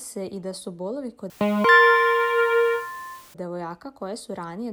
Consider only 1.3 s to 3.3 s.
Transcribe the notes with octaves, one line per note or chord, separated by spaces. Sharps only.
G#3
A#4 C6 A6